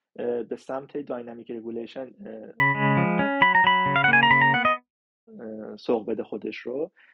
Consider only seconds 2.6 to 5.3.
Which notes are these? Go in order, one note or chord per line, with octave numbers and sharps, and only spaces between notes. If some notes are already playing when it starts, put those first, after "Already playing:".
Already playing: C#3 B5
G#3
F3
C#4
F#3 B5
A#5
F#3 B5
C#3
F5
F#5
A#3 G#5
A#5
C#3 B5
A#5
B3 F#5
D#5